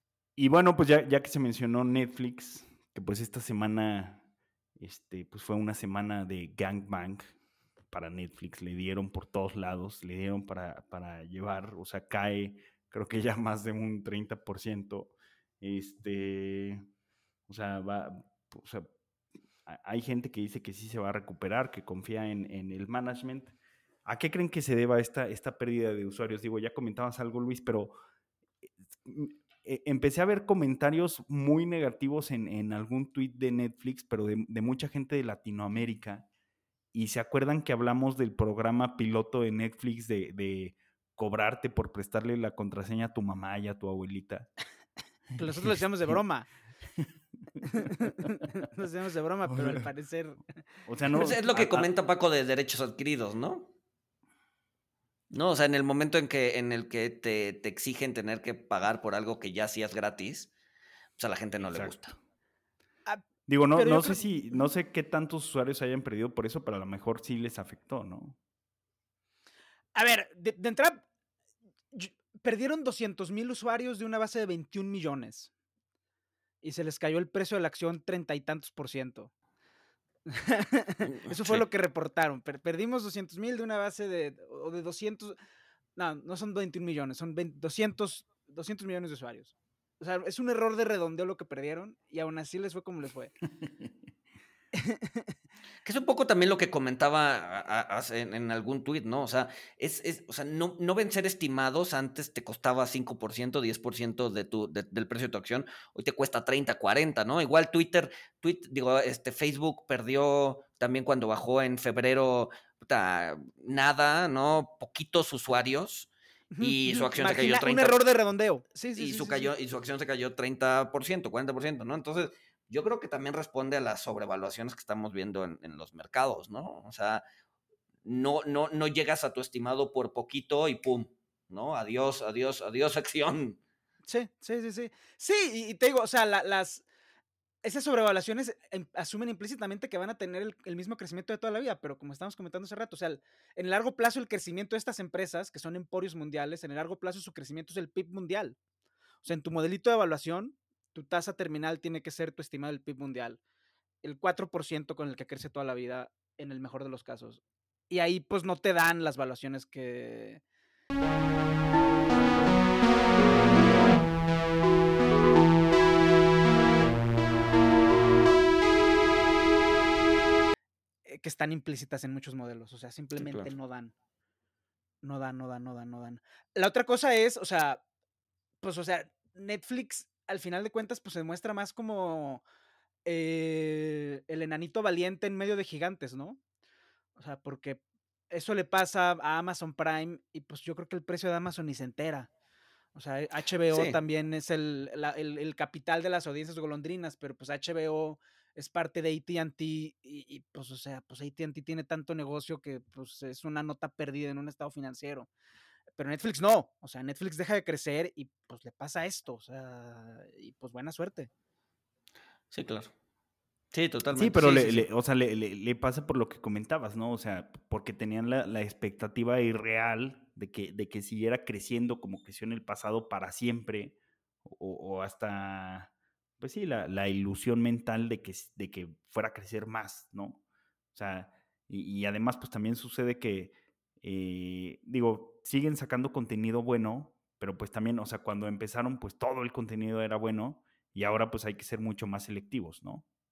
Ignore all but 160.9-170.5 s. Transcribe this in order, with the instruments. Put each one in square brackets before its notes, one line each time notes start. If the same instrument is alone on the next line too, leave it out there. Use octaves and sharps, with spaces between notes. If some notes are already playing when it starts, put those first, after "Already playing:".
Already playing: [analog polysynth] C#4
D#3
D#3
[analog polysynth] D#3 [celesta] E4
[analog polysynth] B3
F#3
A#3
[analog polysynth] A#2 [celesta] G#4
[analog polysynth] E4
E3
E3
[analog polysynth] E3 [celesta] F#4
[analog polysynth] B3
[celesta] G#4
F#4
[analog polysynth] E3 [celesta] E4
[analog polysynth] E4 [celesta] F#4
[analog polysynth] E3 [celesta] F#4
[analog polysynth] A#3
A#2
E4
[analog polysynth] A#3 [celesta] E4
[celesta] E4
[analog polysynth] A#3 [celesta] F#4
[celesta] F#4
[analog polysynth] E4 [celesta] F#4
[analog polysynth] G#4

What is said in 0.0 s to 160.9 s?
Y bueno, pues ya, ya que se mencionó Netflix, que pues esta semana, este, pues fue una semana de gangbang para Netflix, le dieron por todos lados, le dieron para, para llevar, o sea, cae, creo que ya más de un 30%, este, o sea, o sea, hay gente que dice que sí se va a recuperar, que confía en, en el management. ¿A qué creen que se deba esta, esta pérdida de usuarios? Digo, ya comentabas algo, Luis, pero eh, empecé a ver comentarios muy negativos en, algún tweet de Netflix, pero de, mucha gente de Latinoamérica. Y se acuerdan que hablamos del programa piloto de Netflix de, cobrarte por prestarle la contraseña a tu mamá y a tu abuelita. Nosotros lo decíamos de broma. lo decíamos de broma, pero al parecer. O sea, no. Es lo que comenta Paco de derechos adquiridos, ¿no? No, o sea, en el momento en que en el que te, te exigen tener que pagar por algo que ya hacías gratis, pues a la gente no le gusta. Digo, no, no sé si, no sé qué tantos usuarios hayan perdido por eso, pero a lo mejor sí les afectó, ¿no? A ver, de, entrada, perdieron 200 mil usuarios de una base de 21 millones. Y se les cayó el precio de la acción treinta y tantos por ciento. Eso fue lo que reportaron. perdimos 200 mil de una base de, o de 200, no, no son 21 millones, son 200, 200 millones de usuarios. O sea, es un error de redondeo lo que perdieron y aún así les fue como les fue. que es un poco también lo que comentaba en, algún tuit, ¿no? O sea, es, o sea no, no ven ser estimados, antes te costaba 5%, 10% de tu, del precio de tu acción, hoy te cuesta 30, 40, ¿no? Igual Twitter, tweet, digo, este Facebook perdió también cuando bajó en febrero, nada, ¿no? Poquitos usuarios. Y su acción se cayó 30%. Un error de redondeo. Sí, sí, y, su cayó, y su acción se cayó 30%, 40%, ¿no? Entonces, yo creo que también responde a las sobrevaluaciones que estamos viendo en, los mercados, ¿no? O sea, no, no, no llegas a tu estimado por poquito y pum, ¿no? Adiós, adiós, adiós, acción. Sí, sí, sí, sí. Sí, y, te digo, o sea, las, esas sobrevaluaciones em, asumen implícitamente que van a tener el, mismo crecimiento de toda la vida, pero como estamos comentando hace rato, o sea, en el largo plazo el crecimiento de estas empresas, que son emporios mundiales, en el largo plazo su crecimiento es el PIB mundial. O sea, en tu modelito de evaluación, tu tasa terminal tiene que ser tu estimado del PIB mundial. El 4% con el que crece toda la vida, en el mejor de los casos. Y ahí pues no te dan las valuaciones que,